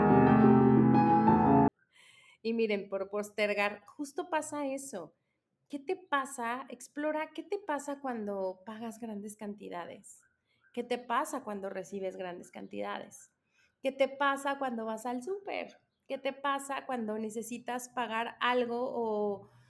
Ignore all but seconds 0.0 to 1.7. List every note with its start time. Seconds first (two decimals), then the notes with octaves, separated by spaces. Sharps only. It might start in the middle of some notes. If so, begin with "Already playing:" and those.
Already playing: E2 D#3 G#3
0.10 C3
0.27 A3 G5
0.44 C3
0.60 C3
0.77 E3
0.93 E3 G#5
1.10 A3
1.27 E2 A5
1.45 C#3